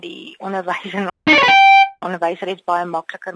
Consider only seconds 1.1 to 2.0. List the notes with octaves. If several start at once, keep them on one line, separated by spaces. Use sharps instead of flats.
D#4
D5
C#5
B4
G5